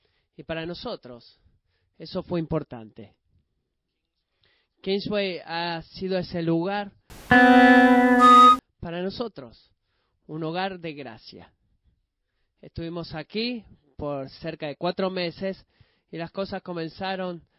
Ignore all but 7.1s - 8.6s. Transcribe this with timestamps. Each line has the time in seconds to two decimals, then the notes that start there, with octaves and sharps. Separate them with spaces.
7.31 B3 C4
8.20 D#6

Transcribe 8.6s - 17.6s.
para nosotros, un hogar de gracia. Estuvimos aquí por cerca de cuatro meses y las cosas comenzaron